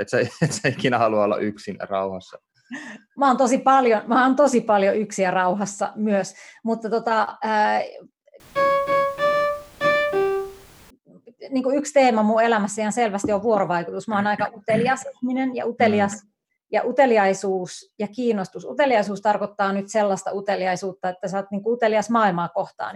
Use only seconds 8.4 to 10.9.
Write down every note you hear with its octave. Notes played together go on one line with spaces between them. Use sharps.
C#5
C#5
D5
D5
G4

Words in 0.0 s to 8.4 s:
Et sä, et sä ikinä halua olla yksin rauhassa. Mä oon tosi paljon, mä oon tosi paljon yksin ja rauhassa myös, mutta tota, ää,